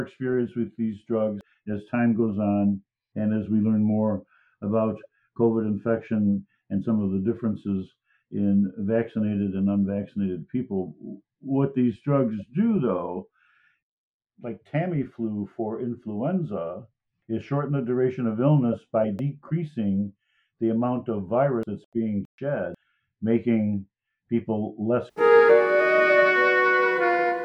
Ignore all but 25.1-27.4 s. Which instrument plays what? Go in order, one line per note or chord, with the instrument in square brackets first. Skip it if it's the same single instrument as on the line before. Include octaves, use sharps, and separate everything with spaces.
[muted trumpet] G#4 [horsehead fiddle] A#4
[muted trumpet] F#4 [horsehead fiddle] D5
[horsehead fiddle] D#5
D5
B4
[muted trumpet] F4